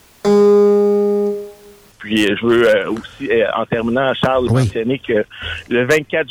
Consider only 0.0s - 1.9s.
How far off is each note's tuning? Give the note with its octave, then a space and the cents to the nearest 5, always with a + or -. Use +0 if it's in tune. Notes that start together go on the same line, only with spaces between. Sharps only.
G#3 -25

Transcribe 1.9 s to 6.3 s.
Puis euh, je veux euh, aussi, euh, en terminant, Charles, mentionner que le 24